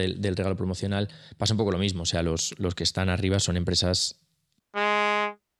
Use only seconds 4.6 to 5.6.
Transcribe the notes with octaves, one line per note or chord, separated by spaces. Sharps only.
G#3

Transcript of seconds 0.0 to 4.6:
del, regalo promocional, pasa un poco lo mismo. O sea, los, los que están arriba son empresas